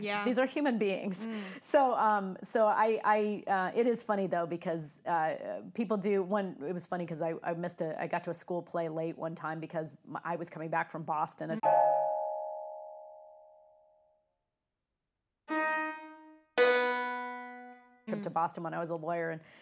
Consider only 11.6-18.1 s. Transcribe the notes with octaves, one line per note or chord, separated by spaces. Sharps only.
C#5 D#5 F5 G#5 A5
D#4
B3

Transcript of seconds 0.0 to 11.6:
Yeah. These are human beings. Mm. So, um, so I, I, uh, it is funny though, because uh, people do, one it was funny because I, I missed a I got to a school play late one time because my, I was coming back from Boston a mm.